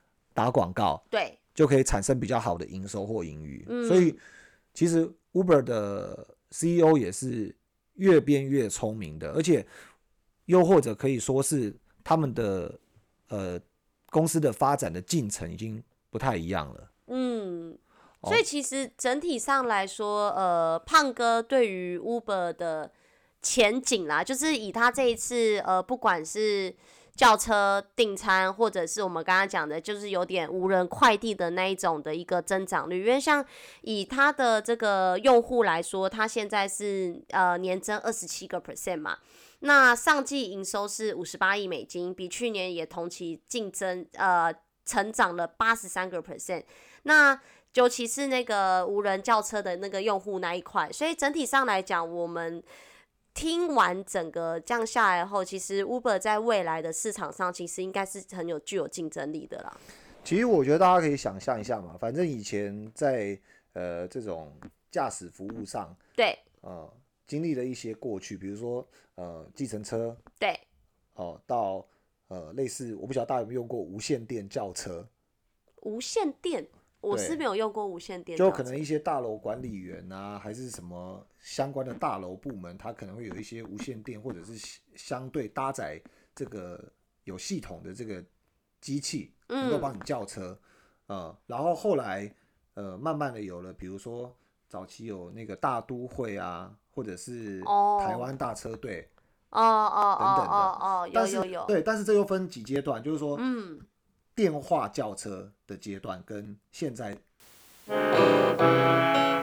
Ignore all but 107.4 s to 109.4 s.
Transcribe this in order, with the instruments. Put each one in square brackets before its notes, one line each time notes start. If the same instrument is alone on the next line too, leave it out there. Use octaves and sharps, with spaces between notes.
[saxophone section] D2 C3 G#3
[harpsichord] A#1 E3 G3
[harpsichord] C2 [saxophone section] C#3 E3
[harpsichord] C#4